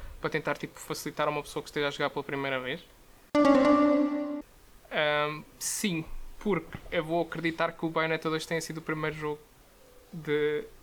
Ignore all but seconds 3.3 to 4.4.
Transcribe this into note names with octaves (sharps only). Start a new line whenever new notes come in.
D4
C#4
C4
D4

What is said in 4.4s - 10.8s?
Um, sim, porque eu vou acreditar que o Bayonetta 2 tenha sido o primeiro jogo de,